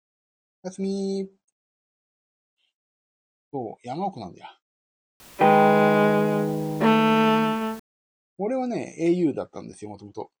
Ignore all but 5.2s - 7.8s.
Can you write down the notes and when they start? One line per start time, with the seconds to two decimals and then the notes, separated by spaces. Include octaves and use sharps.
5.41 D#3 G#3 B4 G5
6.82 A3